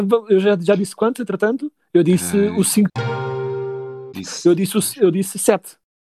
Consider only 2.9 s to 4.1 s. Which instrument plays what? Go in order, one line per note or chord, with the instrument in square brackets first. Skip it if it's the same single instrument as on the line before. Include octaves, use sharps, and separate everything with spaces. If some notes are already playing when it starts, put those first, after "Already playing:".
[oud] C3 A#4